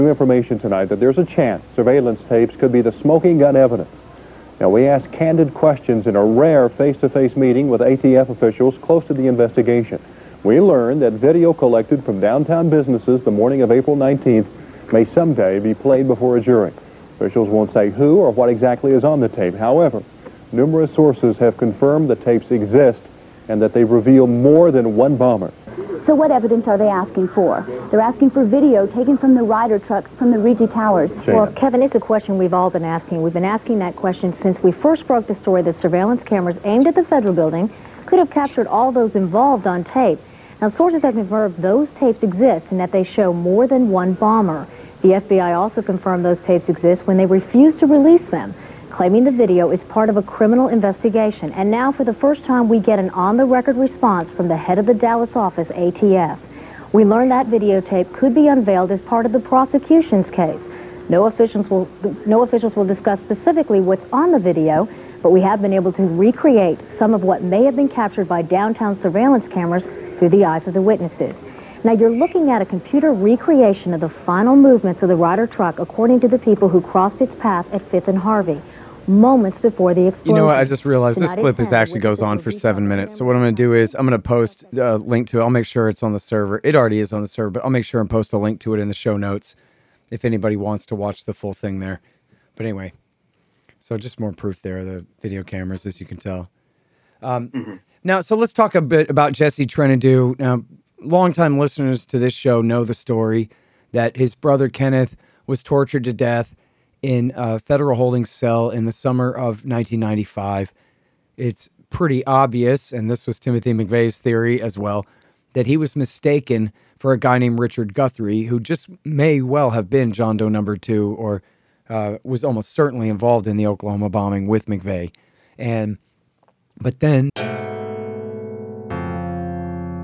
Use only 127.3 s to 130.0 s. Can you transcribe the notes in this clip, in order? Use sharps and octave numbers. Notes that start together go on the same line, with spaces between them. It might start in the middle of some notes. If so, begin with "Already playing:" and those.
G#2 B2 A3
F2 C#3